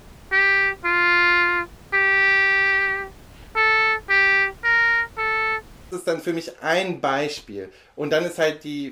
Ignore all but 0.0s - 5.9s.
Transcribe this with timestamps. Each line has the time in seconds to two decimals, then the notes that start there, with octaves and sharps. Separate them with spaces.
0.32 G4
0.85 F4
1.94 G4
3.56 A4
4.10 G4
4.64 A#4
5.18 A4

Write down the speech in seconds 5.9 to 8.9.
ist dann für mich ein Beispiel. Und dann ist halt die